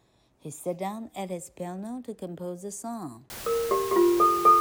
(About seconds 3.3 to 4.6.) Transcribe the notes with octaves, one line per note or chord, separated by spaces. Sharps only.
A#4
G4
G4
F4
A4
A4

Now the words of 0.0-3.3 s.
He sat down at his piano to compose a song.